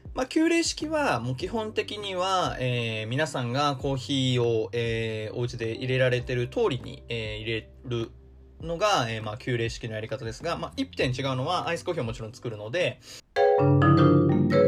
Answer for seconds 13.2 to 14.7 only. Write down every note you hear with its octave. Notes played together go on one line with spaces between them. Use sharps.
G#4 B4 C#5 F5 G5
G2 C#3 D4
D3 F3 D#4 E4
D4 D#4 F4 G4 A#4 C5
G3 A#3
G#4 B4 C#5 E6 A#6